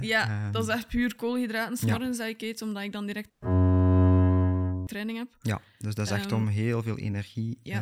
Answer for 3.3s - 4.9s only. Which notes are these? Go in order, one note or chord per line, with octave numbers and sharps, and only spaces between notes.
F#2